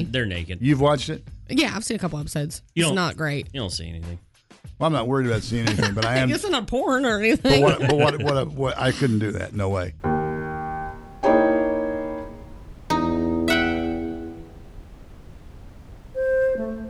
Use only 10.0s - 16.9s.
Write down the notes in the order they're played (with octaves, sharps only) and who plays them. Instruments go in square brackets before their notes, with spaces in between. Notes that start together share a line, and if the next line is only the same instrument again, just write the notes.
[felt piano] D#2
A#3 D#4 E4 G#4 C#5 G5
[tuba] E2 [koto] D#4
[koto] E5 F#5 G5
[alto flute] C5
A3